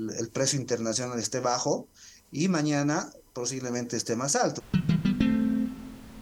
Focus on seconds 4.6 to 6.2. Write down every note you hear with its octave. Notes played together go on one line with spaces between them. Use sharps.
D#3 F#3
E3 G3
G3 B3
A3 C4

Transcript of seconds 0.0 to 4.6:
el precio internacional esté bajo y mañana posiblemente esté más alto.